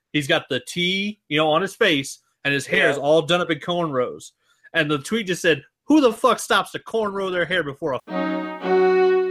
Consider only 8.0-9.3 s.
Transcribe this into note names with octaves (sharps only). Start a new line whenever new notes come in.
F#3 C#4 D#4
F#3 C#4 F#4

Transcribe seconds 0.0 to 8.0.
he's got the T, you know, on his face and his hair is all done up in cornrows. And the tweet just said, "Who the fuck stops to cornrow their hair before a